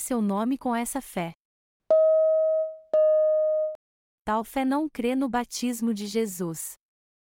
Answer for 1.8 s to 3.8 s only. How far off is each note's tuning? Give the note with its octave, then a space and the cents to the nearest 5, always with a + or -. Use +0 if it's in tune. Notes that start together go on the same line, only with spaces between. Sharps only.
D#5 +30
D#5 -5